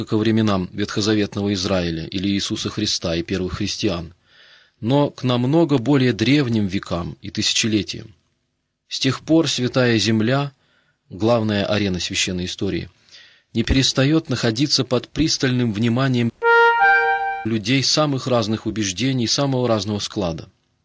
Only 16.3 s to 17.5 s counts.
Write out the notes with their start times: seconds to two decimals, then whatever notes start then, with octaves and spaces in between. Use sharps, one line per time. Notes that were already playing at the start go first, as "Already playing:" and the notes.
16.43 A#4
16.81 G5